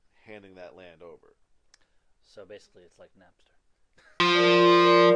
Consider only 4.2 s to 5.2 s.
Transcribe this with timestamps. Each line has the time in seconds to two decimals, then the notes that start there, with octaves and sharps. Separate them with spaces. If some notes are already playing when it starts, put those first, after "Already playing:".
Already playing: F3 F4
4.35 A#4 D5
4.60 F4
4.84 A#4 D5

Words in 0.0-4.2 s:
handing that land over, So basically, it's like Napster.